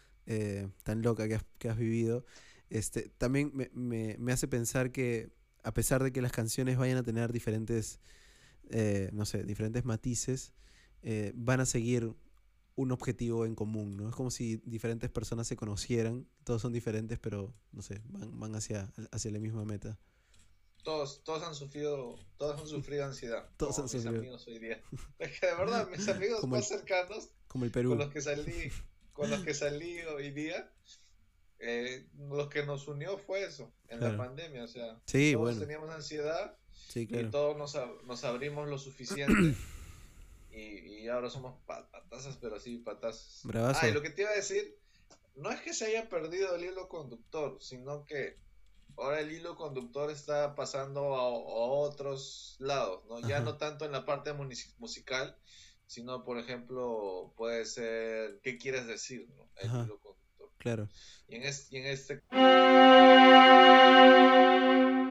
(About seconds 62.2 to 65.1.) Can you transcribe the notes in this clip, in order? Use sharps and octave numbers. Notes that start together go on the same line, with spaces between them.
C4 F#4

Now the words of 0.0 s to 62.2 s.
eh, tan loca que has, que has vivido, este, también me, me- me hace pensar que a pesar de que las canciones vayan a tener diferentes, no sé, diferentes matices, eh, van a seguir un objetivo en común, ¿no? Es como si diferentes personas se conocieran, todos son diferentes, pero, no sé, van, van hacia, hacia la misma meta. todos, todos han sufrido, todos han sufrido ansiedad. Todos han mis sufrido. amigos hoy día. Es que de verdad, mis amigos Como más el- cercanos Como el Perú. con los que salí, con los que salí hoy día, eh, lo que nos unió fue eso, en Claro. la pandemia, o sea, Sí, todos bueno. teníamos ansiedad Sí, y claro. todos nos, ab- nos abrimos lo suficiente y, y ahora somos pa- patazas, pero sí, patazas. Bravazo. Ah, y lo que te iba a decir, no es que se haya perdido el hilo conductor, sino que ahora el hilo conductor está pasando a, a otros lados, ¿no? Ya Ajá. no tanto en la parte musical, sino, por ejemplo, puede ser qué quieres decir, ¿no? El hilo conductor. Claro. Y en, este, en este